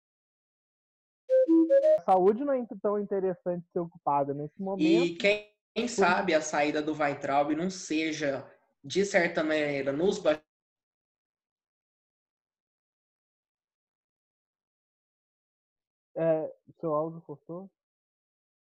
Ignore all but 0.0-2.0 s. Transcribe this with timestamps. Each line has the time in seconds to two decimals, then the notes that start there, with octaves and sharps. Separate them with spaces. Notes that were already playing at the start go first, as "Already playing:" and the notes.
1.30 C5
1.48 E4
1.69 C#5
1.83 D#5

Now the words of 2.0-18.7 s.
saúde não é tão interessante ser ocupada nesse momento. E quem, quem sabe a saída do Weitraub não seja, de certa maneira, nos É, seu áudio cortou?